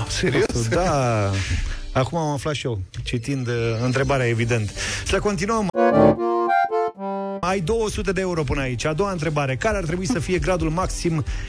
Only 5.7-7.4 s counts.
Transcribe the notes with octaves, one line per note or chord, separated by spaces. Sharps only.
A#3 F4 B4 C#5
D2 A#2 D#3 A3 C#4 D5
A#3 F4
F5 G5
F4 A4
G3